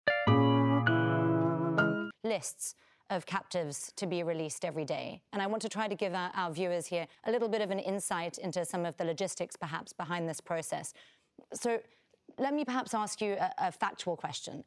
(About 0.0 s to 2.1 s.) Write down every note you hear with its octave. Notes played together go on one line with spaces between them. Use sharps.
D5 F5
A#2 C#4 G#4 B5 D6
C#3 E3 E4 F#6
G#3 D#5 F6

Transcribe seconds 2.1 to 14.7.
lists of captives to be released every day. And I want to try to give our, our, viewers here a little bit of an insight into some of the logistics, perhaps, behind this process. So let me perhaps ask you a, a factual question.